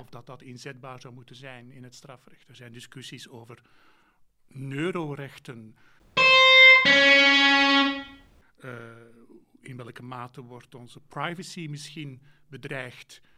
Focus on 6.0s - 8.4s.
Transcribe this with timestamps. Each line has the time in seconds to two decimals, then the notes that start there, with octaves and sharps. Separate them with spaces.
6.18 C5
6.86 C#4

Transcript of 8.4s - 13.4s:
Uh, in welke mate wordt onze privacy misschien bedreigd